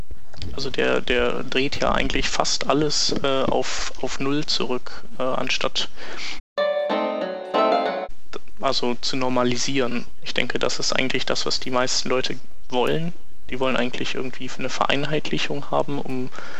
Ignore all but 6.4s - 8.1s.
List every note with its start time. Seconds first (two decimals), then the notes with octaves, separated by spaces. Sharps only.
6.58 F#3 D5
6.90 A3 C4 D#4
7.21 F#3
7.54 A3 C4 D#4 E5
7.72 F5
7.86 F#3 F#5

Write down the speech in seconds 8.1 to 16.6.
also zu normalisieren. Ich denke, das ist eigentlich das, was die meisten Leute wollen. Die wollen eigentlich irgendwie eine Vereinheitlichung haben, um,